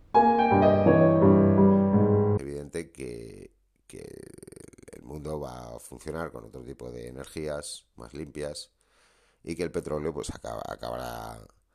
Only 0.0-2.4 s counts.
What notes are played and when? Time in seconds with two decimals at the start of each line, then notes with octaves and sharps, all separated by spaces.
0.14 A#3 G#5
0.39 G5
0.51 G2
0.62 D#5
0.86 E3 C#5
1.22 G2
1.57 G3
1.93 G#2